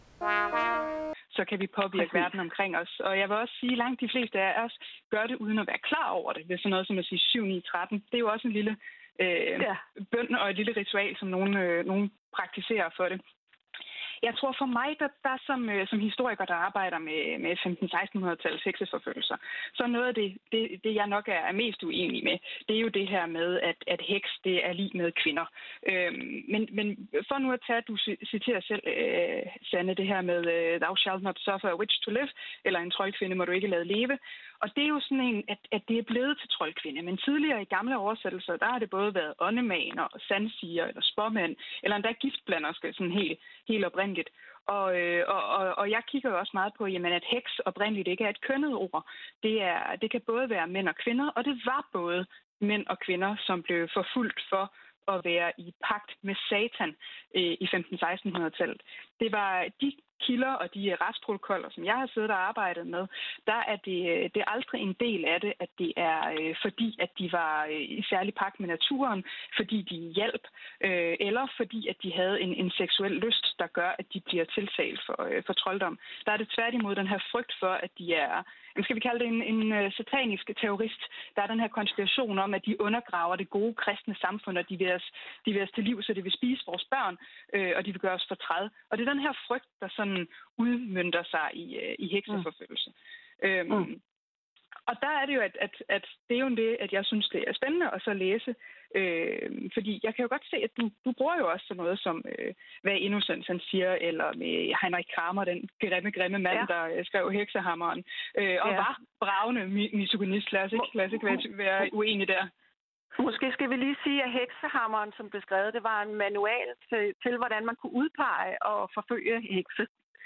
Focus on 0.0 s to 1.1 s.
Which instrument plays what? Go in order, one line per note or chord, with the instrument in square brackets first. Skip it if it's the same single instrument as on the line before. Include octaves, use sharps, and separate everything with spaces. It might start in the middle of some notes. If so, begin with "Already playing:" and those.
[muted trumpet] G#3 [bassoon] F4
[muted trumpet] A#3 [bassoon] D#4
[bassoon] F4
D#4